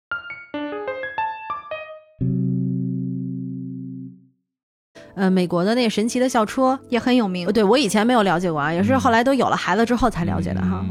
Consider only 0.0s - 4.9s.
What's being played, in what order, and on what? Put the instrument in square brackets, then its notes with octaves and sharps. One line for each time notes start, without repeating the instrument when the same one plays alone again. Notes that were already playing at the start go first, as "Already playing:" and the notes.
[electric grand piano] F6
C#7
D4
G#4
C5
G#6
A5
D6
D#5
[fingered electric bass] C3 F#3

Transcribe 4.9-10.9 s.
呃美国的那个神奇的校车也很有名。对我以前没有了解过啊，也是后来都有了孩子之后才了解的哈。